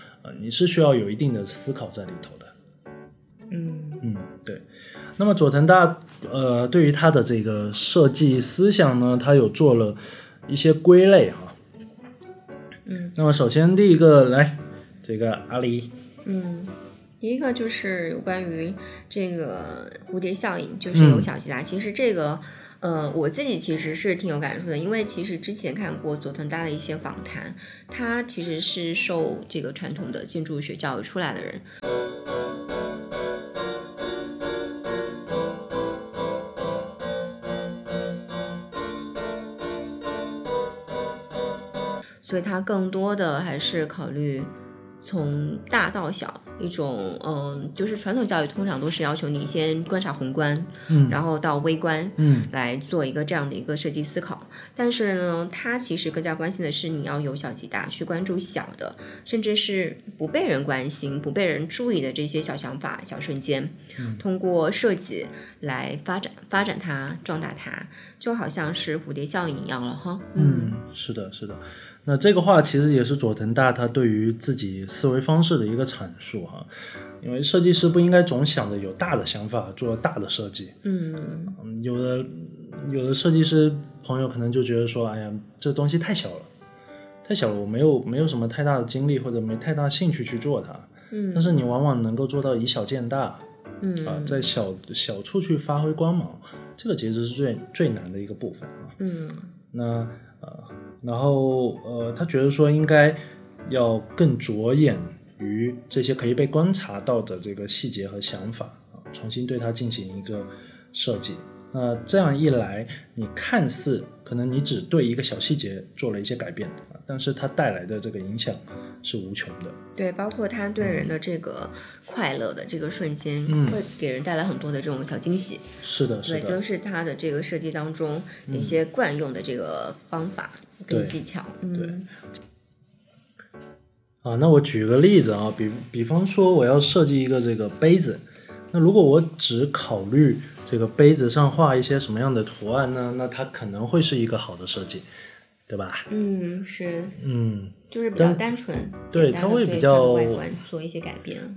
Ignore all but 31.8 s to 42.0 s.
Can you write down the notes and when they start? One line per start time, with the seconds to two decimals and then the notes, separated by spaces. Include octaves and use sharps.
31.82 B2 F#3 A3 D4
32.26 B2 F#3 A3 D4
32.69 B2 F#3 A3 D4
33.11 B2 F#3 A3 D4
33.55 F#3 A#3 D4 F4 A#4
33.98 F#3 A#3 D4 F4 A#4
34.40 F#3 A#3 D4 F4 A#4
34.84 F#3 A#3 D4 F4 A#4
35.27 A2 E3 G3 C4
35.70 A2 E3 G3 C4
36.13 A2 E3 G3 C4
36.57 A2 E3 G3 C4
37.00 A#2 F3 A#3
37.43 A#2 F3 A#3
37.86 A#2 F3 A#3
38.29 A#2 F3 A#3
38.72 A3 D4 F4 A#4
39.15 A3 D4 F4 A#4
39.59 A3 D4 F4 A#4
40.01 A3 D4 F4 A#4
40.45 D#3 G3 B3
40.88 D#3 G3 B3
41.31 D#3 G3 B3
41.74 D#3 G3 B3